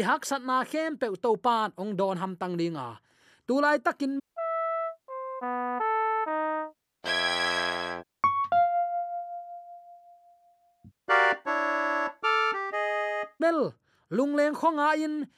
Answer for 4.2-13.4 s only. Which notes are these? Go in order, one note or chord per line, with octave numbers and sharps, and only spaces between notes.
E5
C5
B3
A4
D#4
F2 E5 G5 G#6
C#6
F5
F#4 G4 A#4 D5 F5 F#6
D4 E4 C#5
A4 D6 F6
G4
G#4 D#5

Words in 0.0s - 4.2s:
hak sat na khem pe to pan ong don ham tang ding a. Tulai takin